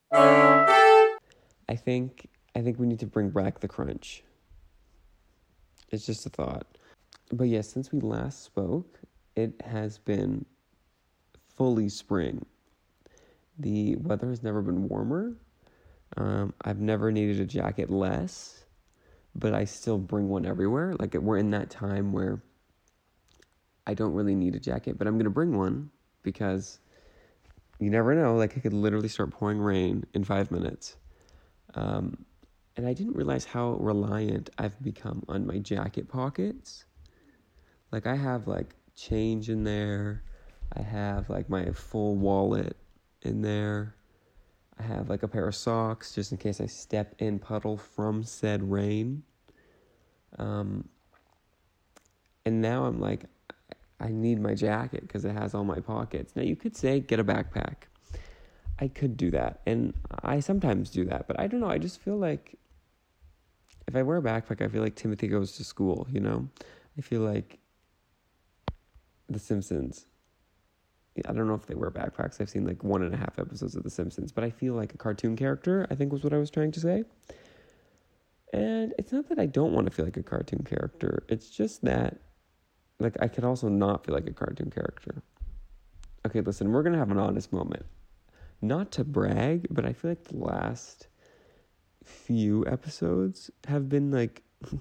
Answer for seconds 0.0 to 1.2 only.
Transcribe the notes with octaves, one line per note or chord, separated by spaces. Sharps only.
D3 C#4 E5
G4 A4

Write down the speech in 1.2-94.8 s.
I think I think we need to bring back the crunch. It's just a thought. But yes, yeah, since we last spoke, it has been fully spring. The weather has never been warmer. Um, I've never needed a jacket less but I still bring one everywhere. Like we're in that time where I don't really need a jacket, but I'm going to bring one because you never know. Like it could literally start pouring rain in five minutes. Um, and I didn't realize how reliant I've become on my jacket pockets. Like I have like change in there. I have like my full wallet in there. I have like a pair of socks just in case I step in puddle from said rain. Um, and now I'm like, I need my jacket because it has all my pockets. Now you could say get a backpack. I could do that, and I sometimes do that, but I don't know. I just feel like if I wear a backpack, I feel like Timothy goes to school. You know, I feel like The Simpsons. I don't know if they wear backpacks. I've seen like one and a half episodes of The Simpsons, but I feel like a cartoon character, I think was what I was trying to say. And it's not that I don't want to feel like a cartoon character, it's just that, like, I could also not feel like a cartoon character. Okay, listen, we're going to have an honest moment. Not to brag, but I feel like the last few episodes have been, like,